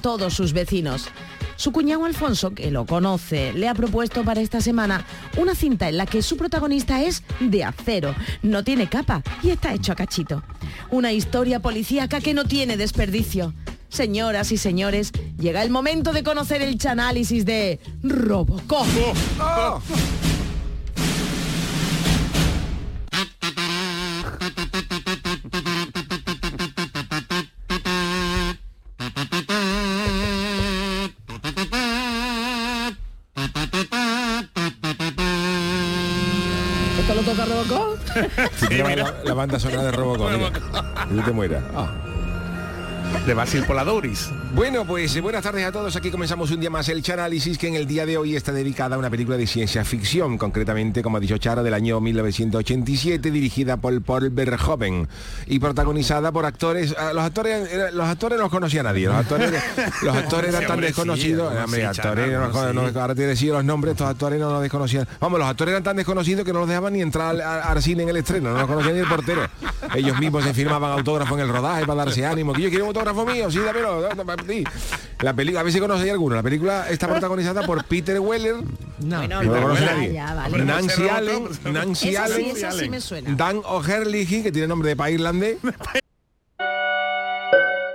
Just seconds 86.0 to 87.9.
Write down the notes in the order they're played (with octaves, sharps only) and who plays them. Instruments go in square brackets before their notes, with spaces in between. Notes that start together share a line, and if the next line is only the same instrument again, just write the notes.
[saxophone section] G3 F#5
[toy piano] C#5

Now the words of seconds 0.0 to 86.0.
a todos sus vecinos. Su cuñado Alfonso, que lo conoce, le ha propuesto para esta semana una cinta en la que su protagonista es de acero, no tiene capa y está hecho a cachito. Una historia policíaca que no tiene desperdicio. Señoras y señores, llega el momento de conocer el chanálisis de Robocop. ¿Esto lo toca Robocop? Si te la, la banda sonora de Robocop. mira. Y no te mueras. Ah. De Basil Poladoris. Bueno, pues eh, buenas tardes a todos. Aquí comenzamos un día más el Chanálisis que en el día de hoy está dedicada a una película de ciencia ficción, concretamente, como ha dicho Charo, del año 1987, dirigida por Paul Verhoeven y protagonizada por actores. ah, Los actores, era- los actores no los conocía nadie. Los actores, los actores eran tan sí, desconocidos. Hombre, sí, actores, Charo, no- algunos no- sí. ahora te decía los nombres, estos actores no los desconocían. Vamos, los actores eran tan desconocidos que no los dejaban ni entrar al, al- cine en el estreno, no los conocía ni el portero. Ellos mismos se firmaban autógrafo en el rodaje para darse ánimo. Que yo quiero un autógrafo mío, sí, dámelo. La película, a ver si conocéis alguno. La película está protagonizada por Peter Weller. No, Bueno, no lo conoce ya, nadie. ya, vale. Nancy Allen. Nancy sí, Allen, esa sí me suena. Dan O'Herlihy, que tiene nombre de país irlandés.